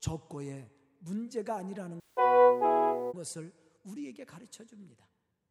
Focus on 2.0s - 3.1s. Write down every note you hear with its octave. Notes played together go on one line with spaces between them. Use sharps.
B2 B3 F#4 B4
E4 G#4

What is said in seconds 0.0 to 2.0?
적고의 문제가 아니라는